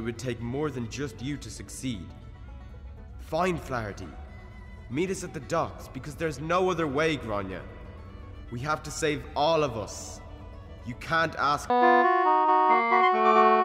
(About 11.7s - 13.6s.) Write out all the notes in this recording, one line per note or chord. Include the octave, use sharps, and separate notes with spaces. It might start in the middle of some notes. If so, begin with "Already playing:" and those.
Already playing: B3
F4
F#4
D#4
F#4
A#3
F#4 B5
C6
A3 C#6
D6
F#4